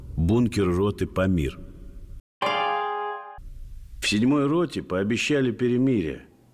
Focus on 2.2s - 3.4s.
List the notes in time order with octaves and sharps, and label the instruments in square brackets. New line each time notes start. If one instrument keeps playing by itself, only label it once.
[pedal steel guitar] G#4 G5 C6 [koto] D5 F5